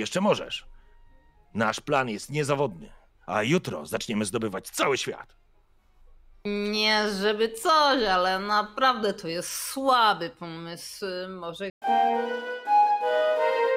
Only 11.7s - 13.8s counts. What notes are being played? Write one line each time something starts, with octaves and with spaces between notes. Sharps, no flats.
A#3 G5
B4
G#5
B4 D#5
A#4 C5